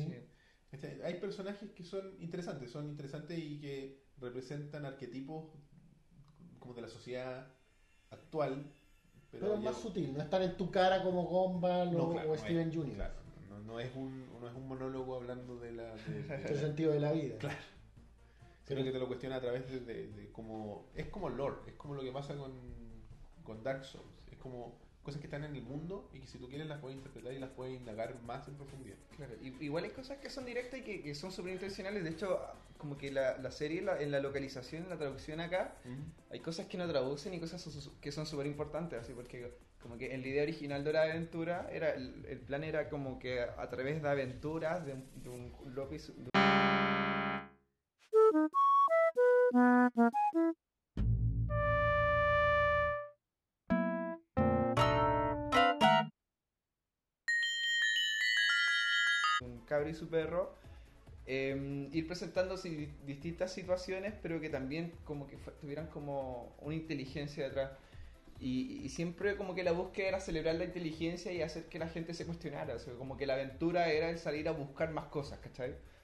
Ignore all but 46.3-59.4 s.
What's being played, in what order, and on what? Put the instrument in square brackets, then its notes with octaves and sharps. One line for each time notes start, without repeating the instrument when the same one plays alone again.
[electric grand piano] C#2 G3
[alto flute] A4
D#4
C#6
E5
B4
B3
A#3
G#5
E4
[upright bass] D#1 A1
[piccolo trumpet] D5
[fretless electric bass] F#3 A#3 B3 [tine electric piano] E4
[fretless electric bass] F2 D3 A3 [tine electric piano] A#2 C4
[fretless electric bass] D1 A1 B2 [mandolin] A3 D#4 E6 [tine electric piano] D4
[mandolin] C4 B4 F5
[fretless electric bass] D#3 G#3 A3 [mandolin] A#4 E5 F#5
[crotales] A#6
G7
G7
A6
F#7
B6
G#6
F6
G#6
G7
G#6
D#6